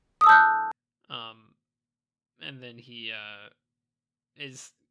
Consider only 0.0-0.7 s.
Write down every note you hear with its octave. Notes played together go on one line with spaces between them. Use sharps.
A5 D#6 E6 F#6 G6